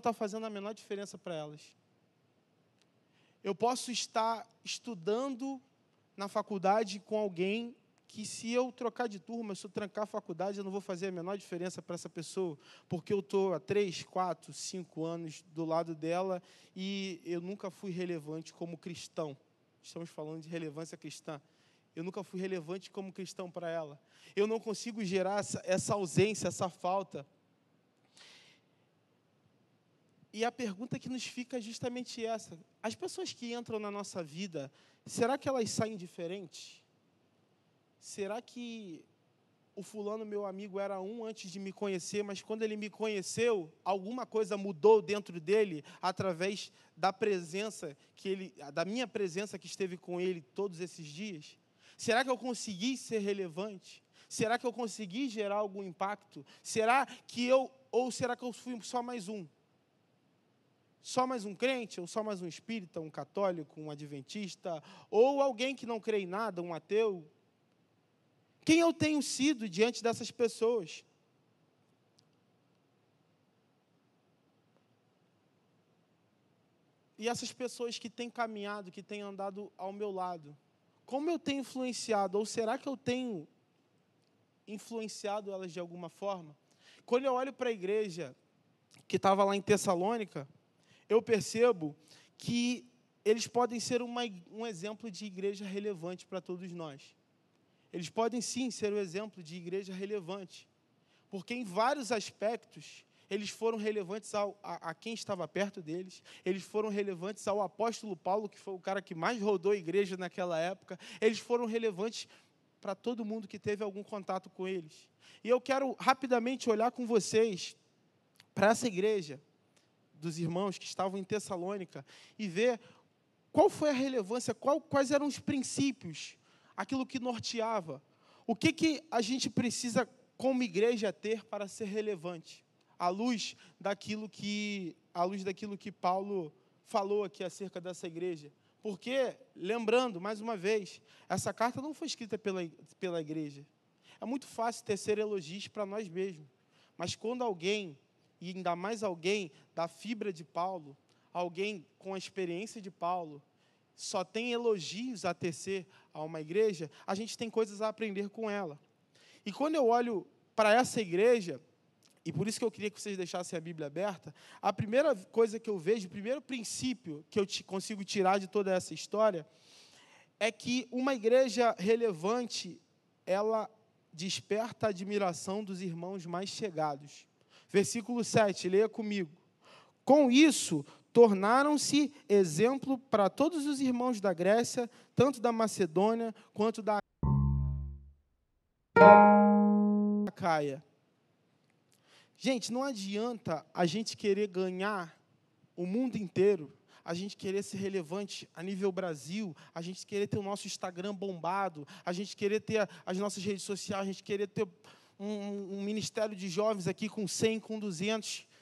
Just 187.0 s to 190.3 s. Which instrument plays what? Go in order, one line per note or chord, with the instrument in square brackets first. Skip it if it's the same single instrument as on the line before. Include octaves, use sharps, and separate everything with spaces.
[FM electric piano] C#2
[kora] G#3 A#4